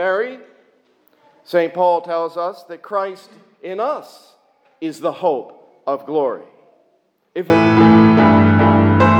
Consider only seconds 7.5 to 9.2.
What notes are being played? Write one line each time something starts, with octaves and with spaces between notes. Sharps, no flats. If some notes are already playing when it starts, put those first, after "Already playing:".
Already playing: A2 E3 A3 B4
A2 E3 A3
G2 E3 A3
G2 E3 A3
E3 A3 C5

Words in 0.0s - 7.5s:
Mary, St. Paul tells us that Christ in us is the hope of glory. If